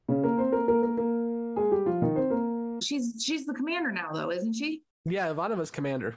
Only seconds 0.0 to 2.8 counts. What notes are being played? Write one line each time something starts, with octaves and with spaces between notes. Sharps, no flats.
C#3 C#4
A#3 A#4
C4 C5
A#3 A#4
A#3 A#4
A#3 A#4
A#3 A#4
G#3 G#4
G3 G4
F3 F4
D#3 D#4
C4 C5
A#3 A#4